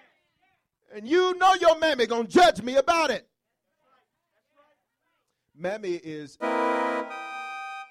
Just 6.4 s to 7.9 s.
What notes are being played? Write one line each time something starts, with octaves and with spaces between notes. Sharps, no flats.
A#3 C4 E4 A#4 B4 D#5
G5 D#6